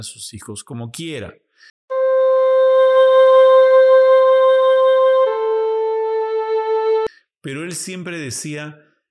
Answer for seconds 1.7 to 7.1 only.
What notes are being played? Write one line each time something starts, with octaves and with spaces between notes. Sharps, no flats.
C5
A4